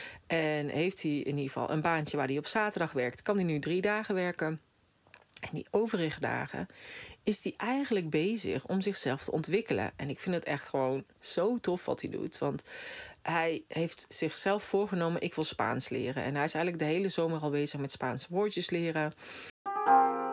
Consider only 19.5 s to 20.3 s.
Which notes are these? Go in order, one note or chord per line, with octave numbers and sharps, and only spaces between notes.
G4
G#4
F3 C4 F4 G4 A#4